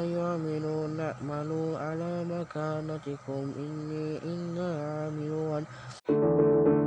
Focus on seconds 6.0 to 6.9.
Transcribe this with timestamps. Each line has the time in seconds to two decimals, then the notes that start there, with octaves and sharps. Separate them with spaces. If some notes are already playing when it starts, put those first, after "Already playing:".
6.09 D3 A3
6.22 E2
6.37 D3 A3
6.51 E2
6.66 D3 A3